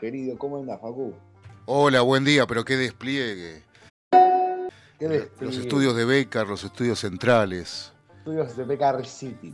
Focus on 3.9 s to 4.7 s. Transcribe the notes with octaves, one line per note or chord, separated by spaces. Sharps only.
F#4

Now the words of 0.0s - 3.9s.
Querido, ¿cómo anda Facu? Hola, buen día, pero qué despliegue.